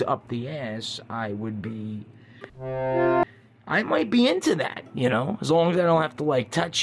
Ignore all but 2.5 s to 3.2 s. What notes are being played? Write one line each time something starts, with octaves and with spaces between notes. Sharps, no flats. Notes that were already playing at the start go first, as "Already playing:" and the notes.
C3
F4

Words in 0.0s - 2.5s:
up the ass i would be